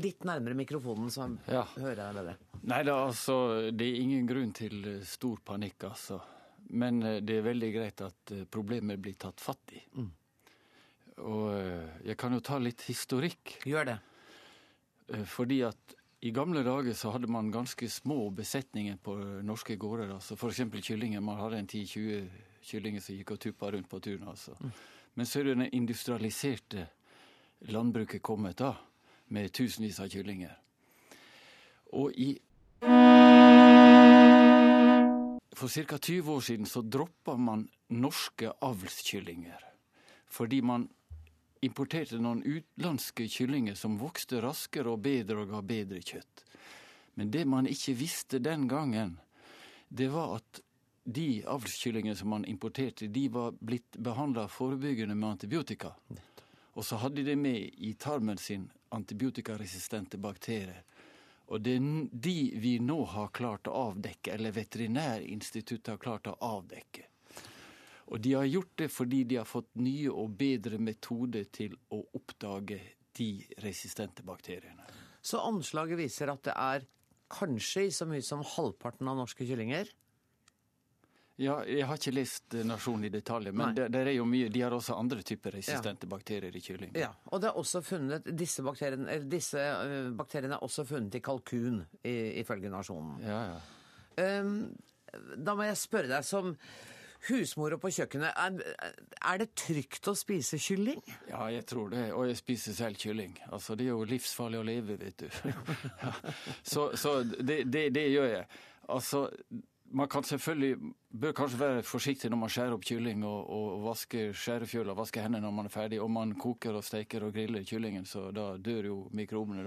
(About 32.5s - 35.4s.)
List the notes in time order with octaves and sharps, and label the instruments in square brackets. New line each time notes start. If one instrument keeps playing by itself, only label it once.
[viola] B3 D#4